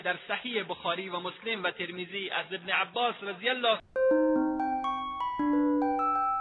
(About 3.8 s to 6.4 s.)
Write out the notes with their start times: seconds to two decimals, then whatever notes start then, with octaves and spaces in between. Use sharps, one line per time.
3.96 C5
4.11 D#4
4.36 C4
4.60 G5
4.84 C#6
5.20 B5
5.39 D4
5.53 B4
5.82 G5
5.99 E6
6.15 G5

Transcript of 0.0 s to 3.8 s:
در صحیح بخاری و مسلم و ترمیزی از ابن عباس رضی الله